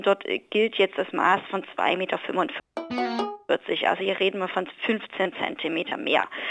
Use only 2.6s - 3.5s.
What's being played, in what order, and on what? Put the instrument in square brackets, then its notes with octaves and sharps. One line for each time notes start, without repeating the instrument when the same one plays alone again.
[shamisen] E4
[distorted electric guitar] B3
[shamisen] F#4
[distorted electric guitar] A#3
[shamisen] G#4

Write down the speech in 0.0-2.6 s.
Dort gilt jetzt das Maß von 2,45 Meter.